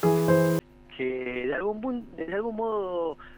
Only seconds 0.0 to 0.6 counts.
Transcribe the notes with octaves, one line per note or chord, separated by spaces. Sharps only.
E3 G#4
E3 C5